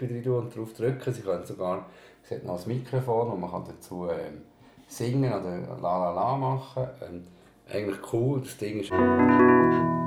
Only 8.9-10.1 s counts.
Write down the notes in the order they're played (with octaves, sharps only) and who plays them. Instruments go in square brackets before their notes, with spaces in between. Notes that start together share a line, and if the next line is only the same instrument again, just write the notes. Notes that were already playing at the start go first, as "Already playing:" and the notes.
Already playing: [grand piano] F#2 F#4 [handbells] E4
[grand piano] B3
[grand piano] B2 [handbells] D4
[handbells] E4
[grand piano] B2 [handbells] F#4
[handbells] E4
[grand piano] E3
E3